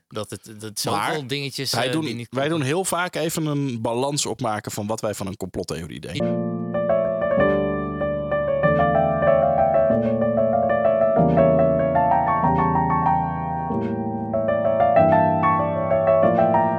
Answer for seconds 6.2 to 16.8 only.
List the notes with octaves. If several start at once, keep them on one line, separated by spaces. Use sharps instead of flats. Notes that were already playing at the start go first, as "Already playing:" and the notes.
Already playing: A#2 F3 A3 D5
D5
C#5 E5
C#5
D5
C#5
D2 D3 G3 D5
D5
D5
C#5
E2 D3 A3 D5
D5 F5
E5 G5
D5
C#5 E5
D5 F5
E5 G5
C#5 E5
A#2 A3 D5
C#5
D5
C#5 E5
D5 F5
C#5
D5
C#5 E5
C#5 E5
E2 C#3 E3 G3 A#3 D5 F5
C#5 E5
C#5 E5
C#5
F5 A5
G5 A#5
A5 C#6
E2 C#3 G3 G5 A#5
A5 C#6
G5 A#5
A5 C#6
A5
G5 A#5
A2 G3 A#3
C#5 E5
D5
C#5 E5
D5 F5
G2 E3 G3 A#3 E5 G5
F5 A5
A5 C#6
D5
C#5
C#5 E5
C#5 E5
A2 F3 A#3 D5 F5
E5 G5
G5 A#5